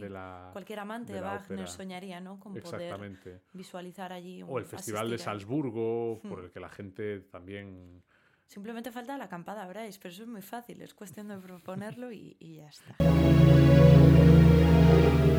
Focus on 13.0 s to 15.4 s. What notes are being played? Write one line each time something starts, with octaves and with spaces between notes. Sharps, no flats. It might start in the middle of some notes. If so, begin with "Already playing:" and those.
Already playing: D#2 C#3 E3 C#5
B4
D#2 C#3 E3 A#4
G#4
G4
D#2 D#3 E4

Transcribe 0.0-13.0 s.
de la Cualquier amante de Wagner ópera. soñaría, ¿no? Con Exactamente. poder visualizar allí. un- O el Festival de asistir Salzburgo, Hmm. por el que la gente también Simplemente falta la acampada, Bryce, pero eso es muy fácil. Es cuestión de proponerlo y, y ya está.